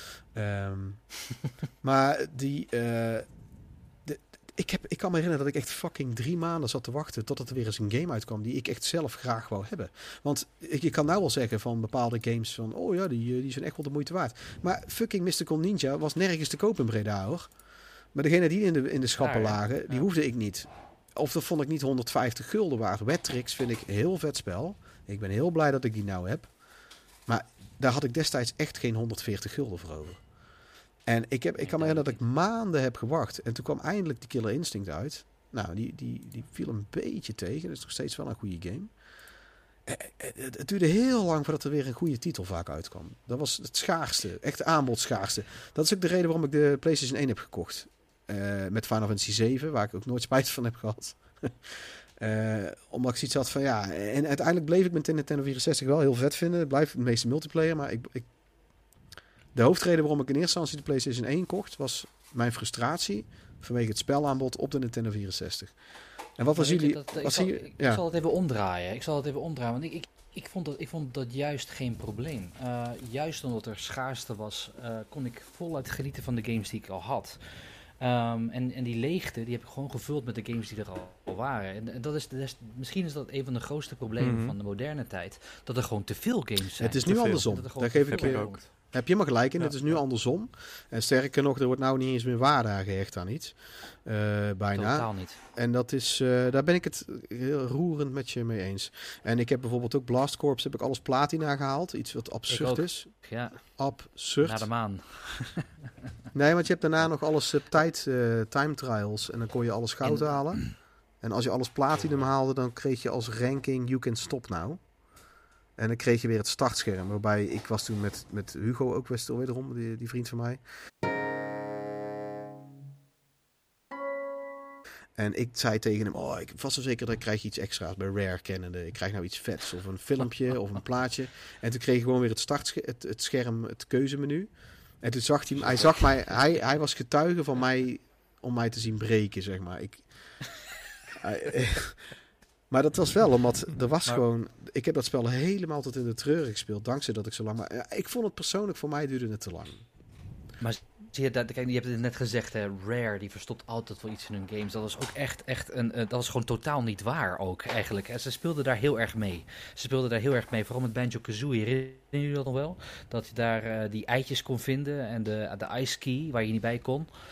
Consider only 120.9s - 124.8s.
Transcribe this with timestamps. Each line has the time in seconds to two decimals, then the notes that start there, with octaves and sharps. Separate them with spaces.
121.03 G#2 C#3 A#4
123.91 C#4 B5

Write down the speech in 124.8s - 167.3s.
En ik zei tegen hem, oh, ik vast wel zeker dat ik krijg iets extra's bij Rare kennende. Ik krijg nou iets vets of een filmpje of een plaatje. En toen kreeg ik gewoon weer het, startscherm, het, het scherm, het keuzemenu. En toen zag hij, hij zag mij, hij, hij was getuige van mij om mij te zien breken, zeg maar. Ik, hij- maar dat was wel, omdat er was Maar- gewoon... Ik heb dat spel helemaal tot in de treuren gespeeld, dankzij dat ik zo lang... Maar ja, ik vond het persoonlijk, voor mij duurde het te lang. Maar zie je, hebt het net gezegd, hè, Rare, die verstopt altijd wel iets in hun games. Dat was ook echt, echt een, eh, dat was gewoon totaal niet waar ook, eigenlijk. En ze speelden daar heel erg mee. Ze speelden daar heel erg mee, vooral met Banjo-Kazooie. Herinneren jullie dat nog wel? Dat je daar eh, die eitjes kon vinden en de, de ice key, waar je niet bij kon.